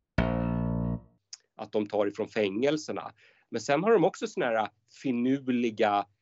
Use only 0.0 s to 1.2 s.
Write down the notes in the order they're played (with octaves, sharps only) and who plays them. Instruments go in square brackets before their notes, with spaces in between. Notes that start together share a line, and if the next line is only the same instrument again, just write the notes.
[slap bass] A#1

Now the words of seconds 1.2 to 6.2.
att de tar ifrån fängelserna. Men sen har de också såna här finurliga